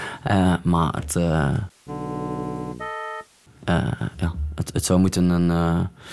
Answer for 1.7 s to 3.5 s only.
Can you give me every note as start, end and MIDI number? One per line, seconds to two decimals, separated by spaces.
1.88 2.85 35
1.88 2.72 50
2.80 3.20 69
2.80 3.20 75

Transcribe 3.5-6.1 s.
eh, ja, het, het, zou moeten een, eh,